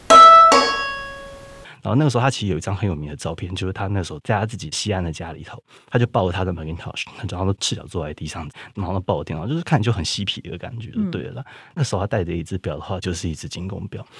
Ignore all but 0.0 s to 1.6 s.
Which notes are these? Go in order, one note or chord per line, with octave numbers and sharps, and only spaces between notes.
E5
C#5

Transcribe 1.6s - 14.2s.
然后那个时候他其实有一张很有名的照片，就是他那时候在他自己西安的家里头，他就抱着他的 Macintosh，然后赤脚坐在地上，然后抱着电脑，就是看就很嬉皮的感觉，就对了。嗯、那时候他戴着一只表的话，就是一只精工表。